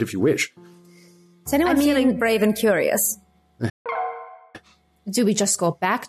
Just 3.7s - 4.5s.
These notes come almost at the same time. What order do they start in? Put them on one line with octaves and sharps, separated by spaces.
A#4 C6 E5 F#5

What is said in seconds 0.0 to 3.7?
if you wish. Is anyone I mean- feeling brave and curious?